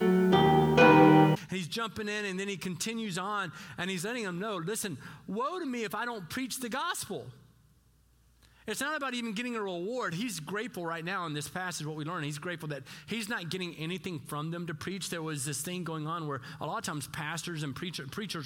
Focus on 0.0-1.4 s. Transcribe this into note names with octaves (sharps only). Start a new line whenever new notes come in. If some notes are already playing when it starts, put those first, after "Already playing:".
Already playing: F#3 A3
D#2 G4
D#3 G3 B4